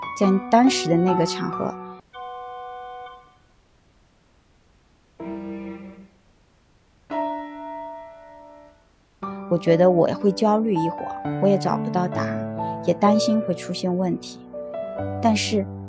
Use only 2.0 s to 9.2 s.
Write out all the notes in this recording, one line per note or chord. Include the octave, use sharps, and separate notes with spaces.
B4 F#5 C6 D6
F2 F3 G3 E4 A#4
D4 E5 A#5